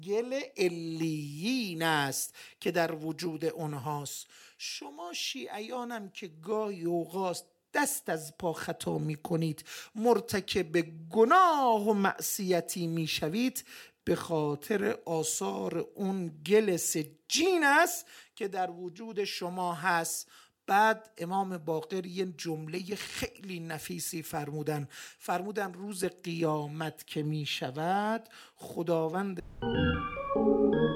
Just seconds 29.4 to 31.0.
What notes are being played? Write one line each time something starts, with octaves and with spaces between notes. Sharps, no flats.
A#2 G4 A#4 F#6
E2 D3 B3 G5 F6 G#6
D6
C#5
A3 C#4 G4 G#4
D#3 A#3 A#4 C#5 G#6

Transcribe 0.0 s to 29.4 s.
گل علیین است که در وجود اونهاست. شما شیعیانم که گاهی اوقات دست از پا خطا می کنید مرتکب گناه و معصیتی می شوید به خاطر آثار اون گل سجین است که در وجود شما هست. بعد امام باقر یه جمله خیلی نفیسی فرمودن. فرمودن روز قیامت که می شود خداوند